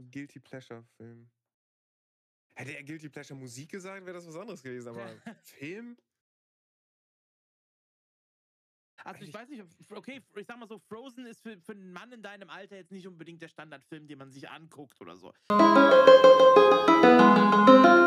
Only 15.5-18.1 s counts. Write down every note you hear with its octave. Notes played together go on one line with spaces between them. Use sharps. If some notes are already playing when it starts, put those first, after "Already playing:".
Already playing: G#3
E4
C#4
C5
C5
C5
C5
G#4
G#4
E4
B3
G#3
G#3
G#3
C4
F4